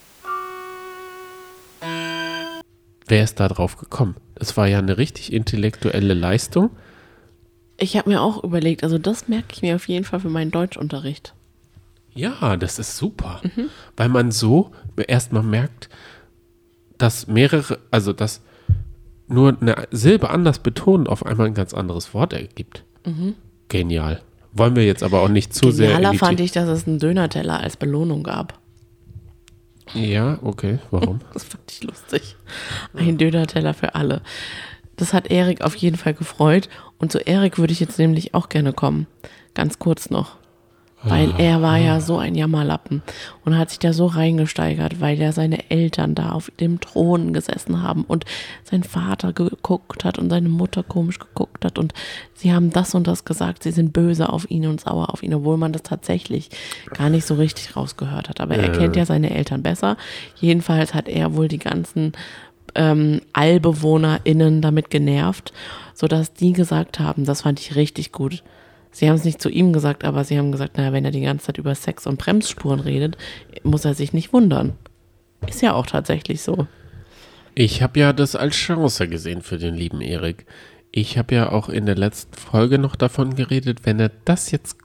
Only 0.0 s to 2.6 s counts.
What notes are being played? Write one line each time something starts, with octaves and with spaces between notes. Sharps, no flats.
F#4 D6 F6
E3 E4 G6